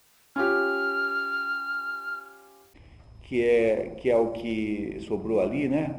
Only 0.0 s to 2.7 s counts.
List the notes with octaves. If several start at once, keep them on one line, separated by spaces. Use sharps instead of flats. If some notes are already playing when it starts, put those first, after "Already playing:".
C#4 F4 G4 F6